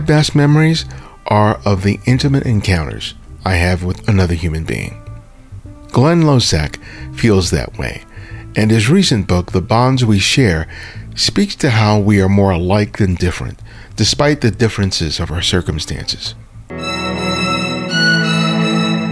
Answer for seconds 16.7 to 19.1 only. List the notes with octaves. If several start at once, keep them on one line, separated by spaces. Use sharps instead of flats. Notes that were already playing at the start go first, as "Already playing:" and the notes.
Already playing: E2 B2 F#3
E6
E6
A2 E3 F#6
E6
E6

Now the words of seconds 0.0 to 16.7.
best memories are of the intimate encounters I have with another human being. Glenn Losack feels that way, and his recent book, The Bonds We Share, speaks to how we are more alike than different, despite the differences of our circumstances.